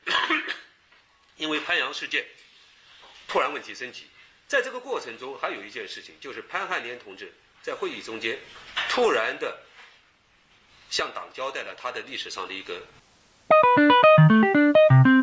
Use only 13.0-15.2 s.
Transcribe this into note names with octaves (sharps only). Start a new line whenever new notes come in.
D#5
B4
D4
B4
D#5
D#3
A3
G4
D4
D#5
C3
C4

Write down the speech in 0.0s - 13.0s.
因为潘阳事件，突然问题升级。在这个过程中，还有一件事情，就是潘汉年同志在会议中间突然的向党交代了他的历史上的一个